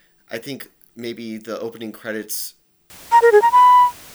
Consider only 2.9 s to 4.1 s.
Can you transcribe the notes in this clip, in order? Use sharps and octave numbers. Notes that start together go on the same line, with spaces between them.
A#5
A#4
G#4
A#5
B5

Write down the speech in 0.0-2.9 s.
I think maybe the opening credits